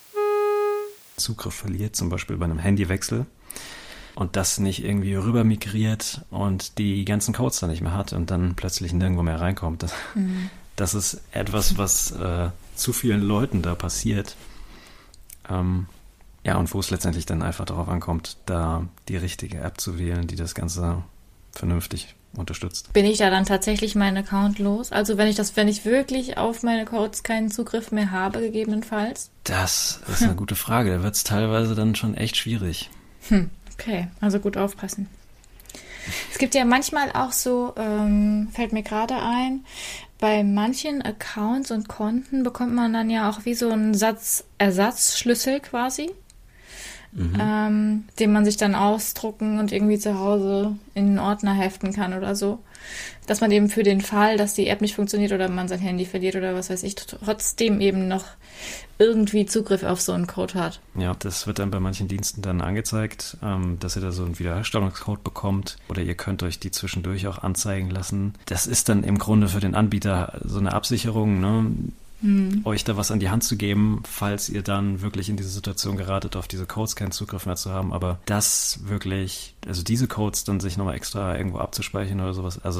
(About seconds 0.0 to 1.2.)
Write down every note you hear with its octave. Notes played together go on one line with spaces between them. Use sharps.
G#4